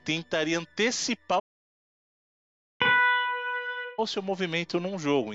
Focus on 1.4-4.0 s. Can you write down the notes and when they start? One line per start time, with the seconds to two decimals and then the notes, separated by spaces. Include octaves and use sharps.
2.82 B4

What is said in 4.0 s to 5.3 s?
o seu movimento num jogo.